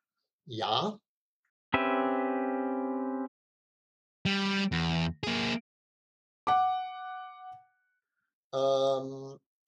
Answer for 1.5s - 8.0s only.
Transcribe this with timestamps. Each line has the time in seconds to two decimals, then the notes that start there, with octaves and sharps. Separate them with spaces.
1.74 C4 C#4 G4 B4 E5
4.26 G3
4.72 E2
5.23 A#3 G#4
6.47 F#5 D6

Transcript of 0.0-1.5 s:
Ja.